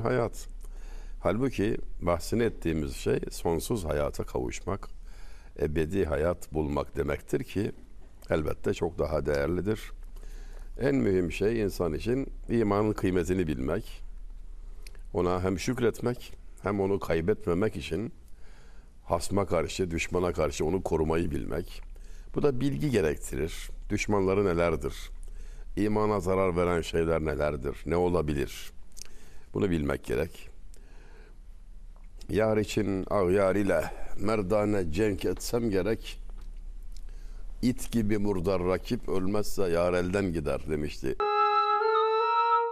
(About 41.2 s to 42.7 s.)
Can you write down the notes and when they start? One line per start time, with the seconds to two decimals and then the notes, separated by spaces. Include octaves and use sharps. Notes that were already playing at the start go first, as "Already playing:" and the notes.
Already playing: G#4 E6
41.80 A4 F6
41.88 E6
41.95 D#6
42.02 E6
42.20 A#4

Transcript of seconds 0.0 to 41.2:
hayat. Halbuki bahsini ettiğimiz şey sonsuz hayata kavuşmak, ebedi hayat bulmak demektir ki elbette çok daha değerlidir. En mühim şey insan için imanın kıymetini bilmek, ona hem şükretmek hem onu kaybetmemek için hasma karşı, düşmana karşı onu korumayı bilmek. Bu da bilgi gerektirir. Düşmanları nelerdir? İmana zarar veren şeyler nelerdir? Ne olabilir? Bunu bilmek gerek. Yar için ağyar ile merdane cenk etsem gerek. İt gibi murdar rakip ölmezse yar elden gider demişti